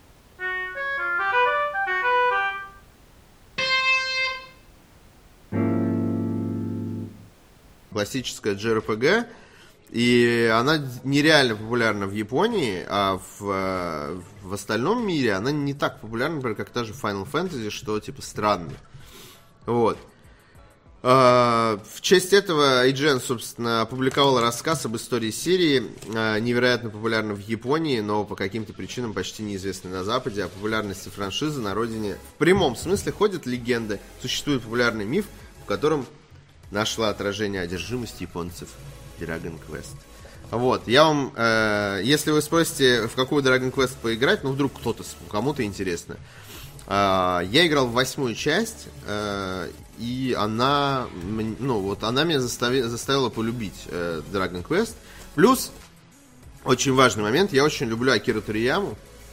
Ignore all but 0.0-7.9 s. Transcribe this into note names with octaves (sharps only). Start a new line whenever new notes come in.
F#4
C#5
F4
G4
B4
D5
G5
F#4
B4
G4
C5
G#2 F3 A#3 C#4 E4